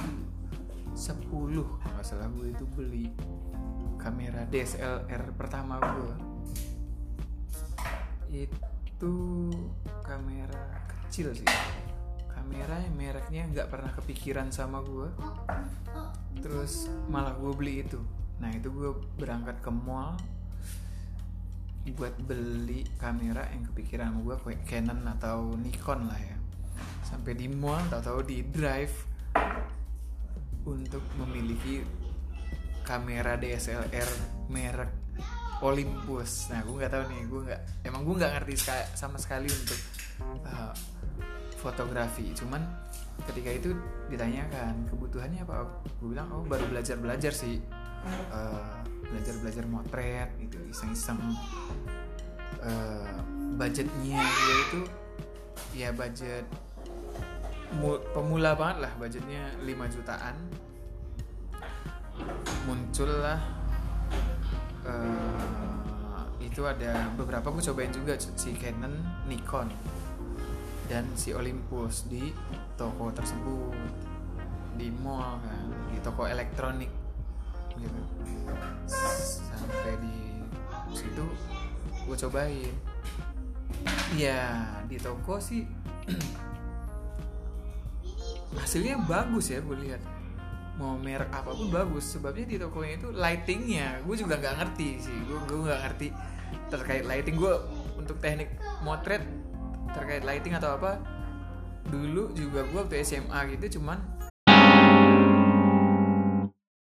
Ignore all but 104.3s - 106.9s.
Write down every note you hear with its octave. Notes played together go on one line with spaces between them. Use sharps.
G2 G3 G#3 A#3 C4 C#4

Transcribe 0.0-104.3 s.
2010 kalau salah gue itu beli kamera DSLR pertama gue. Itu kamera kecil sih. Kamera yang mereknya nggak pernah kepikiran sama gue. Terus malah gue beli itu. Nah itu gue berangkat ke mall buat beli kamera yang kepikiran gue kayak Canon atau Nikon lah ya. Sampai di mall tahu-tahu di drive untuk memiliki kamera DSLR merek Olympus. Nah, gue nggak tahu nih, gue nggak, emang gue nggak ngerti ska- sama sekali untuk uh, fotografi. Cuman ketika itu ditanyakan kebutuhannya apa, gue bilang oh baru belajar belajar sih, belajar belajar motret gitu, iseng-iseng. Uh, budgetnya gue itu ya budget pemula banget lah budgetnya 5 jutaan. Muncullah eh, itu ada beberapa gue cobain juga si Canon, Nikon dan si Olympus di toko tersebut di mall kan di toko elektronik gitu. Sampai di situ gue cobain. Ya di toko sih hasilnya bagus ya gue lihat. Mau merek apa pun bagus sebabnya di tokonya itu lightingnya. Gue juga nggak ngerti sih gue gue nggak ngerti terkait lighting. Gue untuk teknik motret terkait lighting atau apa dulu juga gue waktu SMA gitu cuman